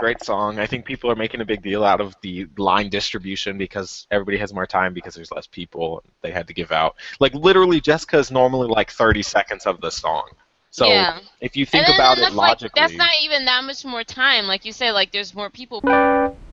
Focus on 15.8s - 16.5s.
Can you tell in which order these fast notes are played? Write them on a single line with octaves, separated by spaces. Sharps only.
C#4 B4 G5 D5